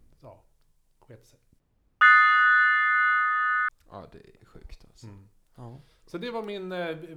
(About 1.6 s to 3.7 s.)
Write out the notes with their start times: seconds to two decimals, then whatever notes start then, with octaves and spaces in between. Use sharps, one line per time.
2.01 D#6 F#6 A6 A#6 C7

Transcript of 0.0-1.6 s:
ja, sket sig.